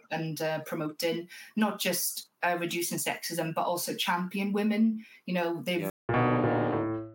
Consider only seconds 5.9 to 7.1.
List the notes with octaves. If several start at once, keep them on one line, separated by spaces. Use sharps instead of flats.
A#2
D#2 B2 D3 F#3 B3 D#4
A#2
A2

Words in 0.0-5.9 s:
and uh, promoting not just uh, reducing sexism but also champion women. You know they're yeah.